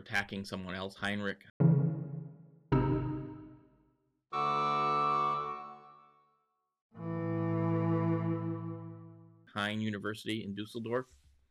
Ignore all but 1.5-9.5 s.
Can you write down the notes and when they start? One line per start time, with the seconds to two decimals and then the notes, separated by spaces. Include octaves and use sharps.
1.60 C#3 E3
2.72 G#1 C3 D#4 E6
4.33 D2 D3 F#4 C#6 D6 E6
6.95 A2 E3